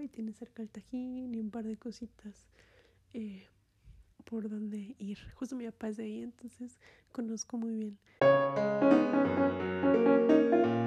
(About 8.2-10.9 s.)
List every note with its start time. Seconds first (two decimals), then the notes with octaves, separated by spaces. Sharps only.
8.21 C#3 C#5
8.56 G#3
8.82 C#4
8.91 B3 D#4
9.13 C#4
9.25 F#2
9.37 C#4
9.60 F#3
9.83 C#4
9.94 A#3
10.06 C#4
10.29 C#4 D#4
10.52 F4
10.64 A#2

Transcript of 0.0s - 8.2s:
y tiene cerca el tajín y un par de cositas eh, por donde ir. Justo mi papá es de ahí, entonces conozco muy bien